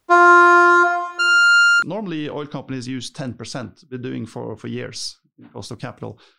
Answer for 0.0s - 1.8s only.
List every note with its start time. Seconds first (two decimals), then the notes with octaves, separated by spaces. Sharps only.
0.10 F4
1.19 F6